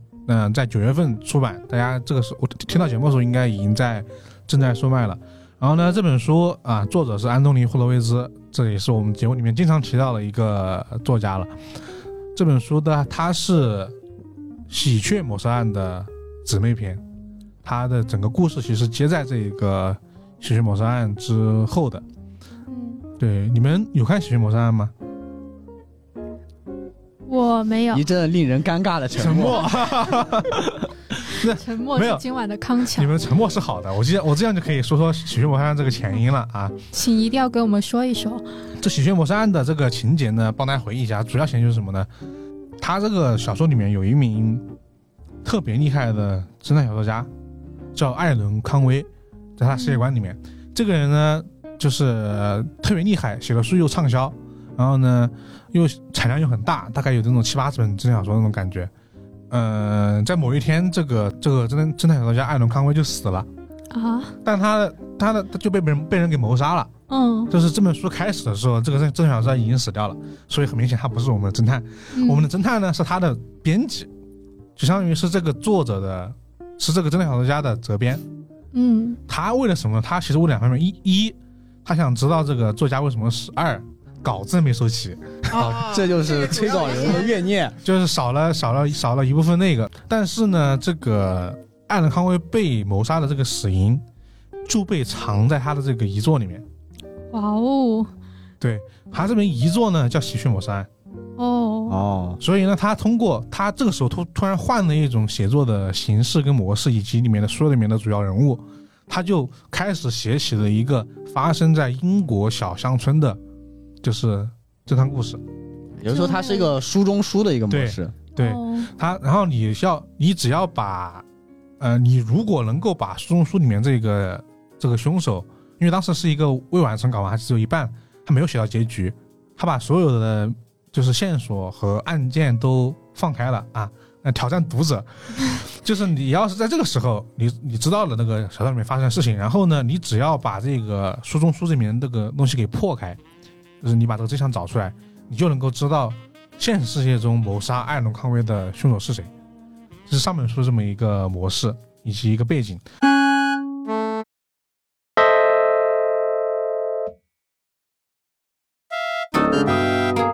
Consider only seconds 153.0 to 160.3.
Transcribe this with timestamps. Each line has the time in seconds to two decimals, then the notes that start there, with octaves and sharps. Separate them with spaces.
153.03 C#4 G#5 F#6
153.87 A3
155.17 A4 C5 D#5 E5
158.91 E5 F5
159.34 D1 D#4 F#4 A4 D#5
159.52 C#3 G#3 D4 F6 G6
159.67 G2 B2 E5 F5 G5 D#6
160.16 A#3 G#4